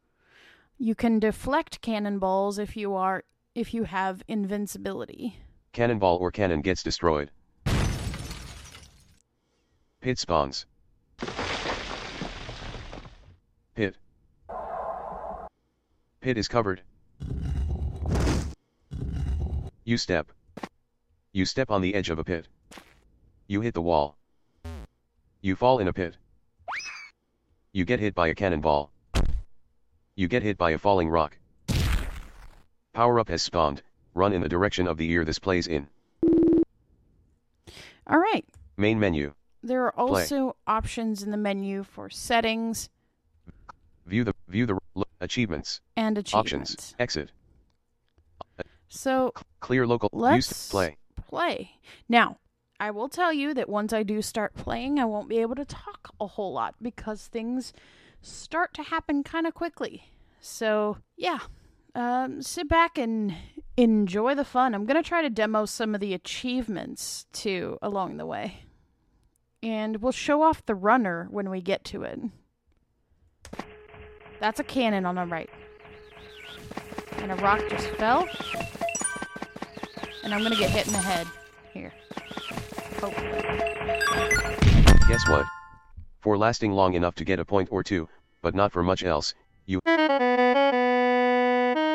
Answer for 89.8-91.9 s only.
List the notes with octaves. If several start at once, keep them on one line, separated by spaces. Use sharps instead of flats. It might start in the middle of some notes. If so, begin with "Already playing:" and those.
E4
D#4
C#4
B3
B3
C#4
B3
D#4